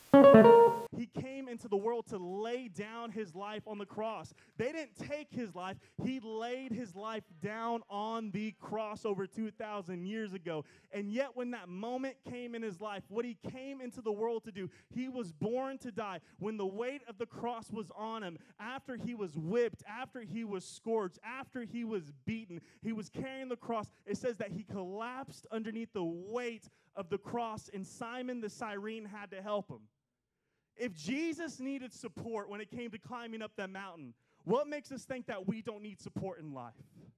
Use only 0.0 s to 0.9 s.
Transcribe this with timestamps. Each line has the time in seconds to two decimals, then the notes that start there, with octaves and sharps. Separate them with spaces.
0.14 C#4
0.24 C#5
0.34 A3
0.44 A#4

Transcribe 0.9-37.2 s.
He came into the world to lay down his life on the cross. They didn't take his life, he laid his life down on the cross over 2,000 years ago. And yet, when that moment came in his life, what he came into the world to do, he was born to die. When the weight of the cross was on him, after he was whipped, after he was scourged, after he was beaten, he was carrying the cross. It says that he collapsed underneath the weight of the cross, and Simon the Cyrene had to help him. If Jesus needed support when it came to climbing up that mountain, what makes us think that we don't need support in life?